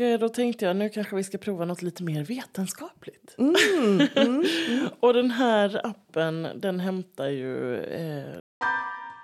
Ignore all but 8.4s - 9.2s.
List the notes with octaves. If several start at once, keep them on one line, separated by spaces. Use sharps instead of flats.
A#5 B5 D6 G6 A6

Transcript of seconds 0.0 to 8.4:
eh, då tänkte jag nu kanske vi ska prova något lite mer vetenskapligt. och den här appen den hämtar ju eh,